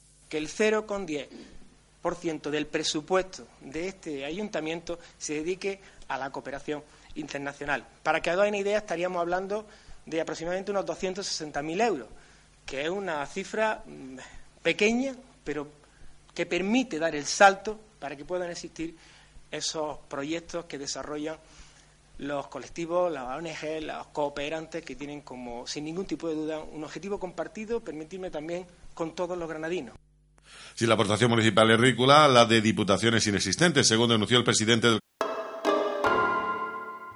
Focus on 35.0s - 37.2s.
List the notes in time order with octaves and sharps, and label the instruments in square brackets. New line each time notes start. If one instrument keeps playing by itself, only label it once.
[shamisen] E5
D#4 G#4 D5
[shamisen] F#3 A3 [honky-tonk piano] B5 C6 F6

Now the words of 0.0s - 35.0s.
Que el 0,10% del presupuesto de este ayuntamiento se dedique a la cooperación internacional. Para que hagan una idea, estaríamos hablando de aproximadamente unos 260.000 euros, que es una cifra mm, pequeña, pero que permite dar el salto para que puedan existir esos proyectos que desarrollan los colectivos, las ONG, los cooperantes que tienen como, sin ningún tipo de duda, un objetivo compartido, permitirme también con todos los granadinos. Si la aportación municipal es ridícula, la de diputaciones inexistentes, según denunció el presidente del